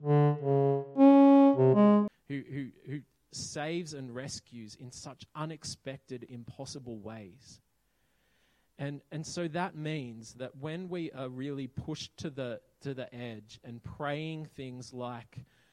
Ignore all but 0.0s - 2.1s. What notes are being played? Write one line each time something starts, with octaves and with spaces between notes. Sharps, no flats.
D3
C#3
C#4
C3
G#3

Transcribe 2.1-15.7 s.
who, who, who saves and rescues in such unexpected impossible ways. And, and so that means that when we are really pushed to the, to the edge and praying things like,